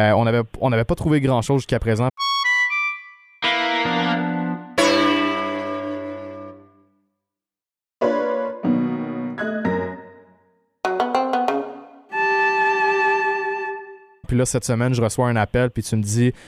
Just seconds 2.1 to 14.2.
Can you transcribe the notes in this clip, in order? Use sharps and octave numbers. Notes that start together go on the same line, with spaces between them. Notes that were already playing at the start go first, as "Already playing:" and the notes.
C#6
B5
D6
A#3 E4 B4
F3 B3 D4
G2 E4 C#5
A#3 D4 F4 B4 C#5 D5
B2 D#3 F#3 A#3 B3
A3 D#5 F#6 G#6
F#2 A#4 A#6
F#3
B3
C4
B3
C#3
G4 A5